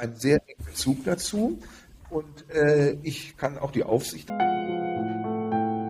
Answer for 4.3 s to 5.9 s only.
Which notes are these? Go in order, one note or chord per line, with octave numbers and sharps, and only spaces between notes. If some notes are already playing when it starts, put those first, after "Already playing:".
Already playing: G#3 B3 F5
F3 F#5
F3
A2
A3
A2 G5